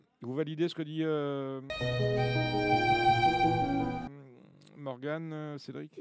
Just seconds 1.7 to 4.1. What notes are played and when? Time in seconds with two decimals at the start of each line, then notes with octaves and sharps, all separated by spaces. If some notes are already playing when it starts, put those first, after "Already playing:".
Already playing: D#5
1.81 B2
1.99 G#3
2.17 B2 G5
2.35 D#4
2.53 G#3
2.71 A#2
2.90 A#2
3.07 A#2
3.26 E3
3.43 E3
3.61 C#4
3.80 B3